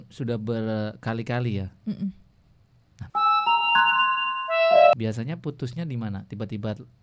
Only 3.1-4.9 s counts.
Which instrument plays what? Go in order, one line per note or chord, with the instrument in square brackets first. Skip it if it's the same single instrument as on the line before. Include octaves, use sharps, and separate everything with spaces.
[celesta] G#5 [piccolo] E6
[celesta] A#5 [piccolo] F7
[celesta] C6 F#6 G#6
[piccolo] E5
[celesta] D5 D#5 F5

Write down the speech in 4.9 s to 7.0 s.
biasanya putusnya di mana? Tiba-tiba